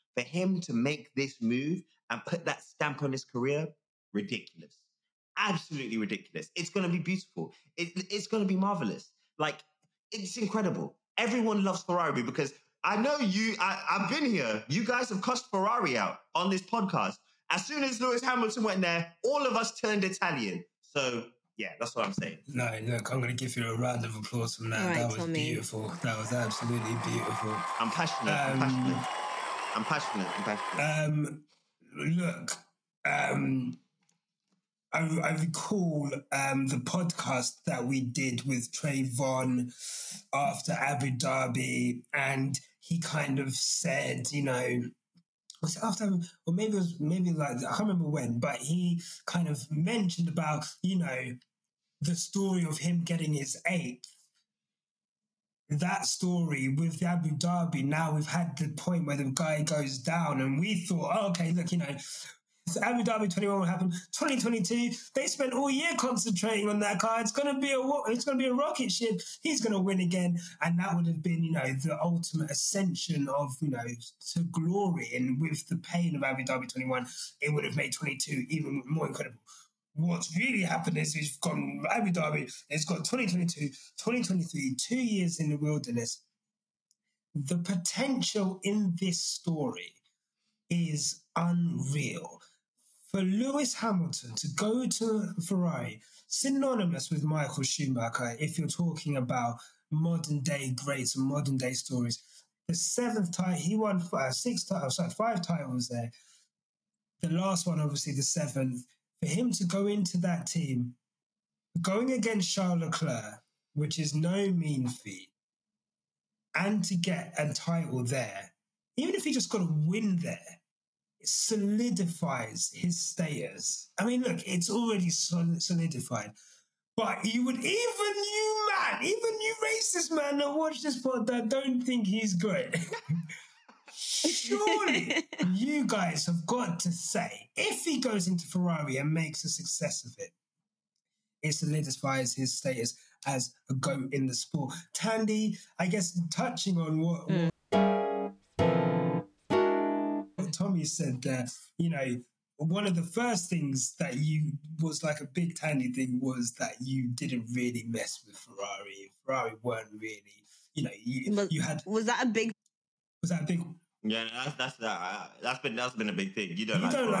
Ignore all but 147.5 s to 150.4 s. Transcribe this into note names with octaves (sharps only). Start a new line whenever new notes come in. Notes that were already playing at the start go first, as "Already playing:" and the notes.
G3 C#4 G#4 A#4 E5 F5
B2 D3 E3 F3 C4 A#4
G#3 D4 E4 F#4 A#4